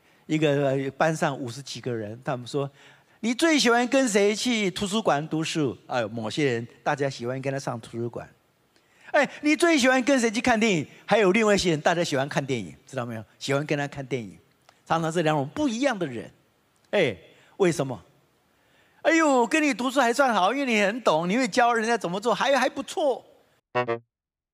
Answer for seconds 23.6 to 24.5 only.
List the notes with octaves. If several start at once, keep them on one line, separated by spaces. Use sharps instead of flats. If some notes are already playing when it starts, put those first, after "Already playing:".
B2
A#2